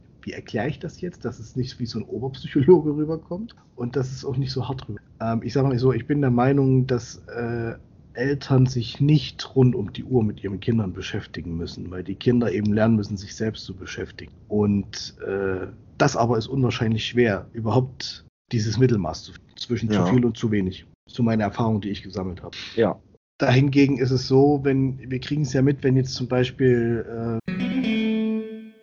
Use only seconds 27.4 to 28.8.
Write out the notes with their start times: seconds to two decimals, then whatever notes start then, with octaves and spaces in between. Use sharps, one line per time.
27.48 F#3
27.60 B3
27.72 C4
27.84 A3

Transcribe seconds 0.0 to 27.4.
wie erkläre ich das jetzt, dass es nicht wie so ein Oberpsychologe rüberkommt und dass es auch nicht so hart rüber. Ähm, ich sage mal so, ich bin der Meinung, dass äh, Eltern sich nicht rund um die Uhr mit ihren Kindern beschäftigen müssen, weil die Kinder eben lernen müssen, sich selbst zu beschäftigen. Und äh, das aber ist unwahrscheinlich schwer, überhaupt dieses Mittelmaß zu, zwischen ja. zu viel und zu wenig. So meine Erfahrung, die ich gesammelt habe. Ja, Dahingegen ist es so, wenn wir kriegen es ja mit, wenn jetzt zum Beispiel äh,